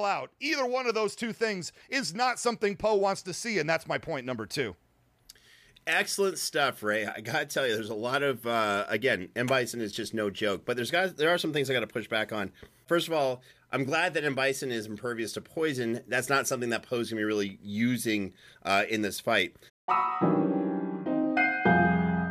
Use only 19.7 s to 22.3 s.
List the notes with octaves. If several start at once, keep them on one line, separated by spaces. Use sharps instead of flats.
F#5 A#5 B5 C#6 D#6 E6
D#3 E3 F#3 G3 C#4 D4
C4 D#4
F#5 F#6 G6 C7 D#7
C2 F2 G#4 F5 G6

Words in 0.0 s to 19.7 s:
out. Either one of those two things is not something Po wants to see, and that's my point number two. Excellent stuff, Ray. I gotta tell you, there's a lot of uh, again, M Bison is just no joke, but there's got there are some things I got to push back on. First of all, I'm glad that M Bison is impervious to poison. That's not something that Po's gonna be really using uh, in this fight.